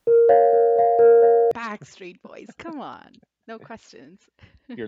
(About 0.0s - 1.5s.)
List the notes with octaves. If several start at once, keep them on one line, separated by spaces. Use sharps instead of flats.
A#4
C#5 F5
A#4
C#5 F5
A#4
C#5 F5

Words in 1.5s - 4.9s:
Backstreet Boys. Come on. No questions. Your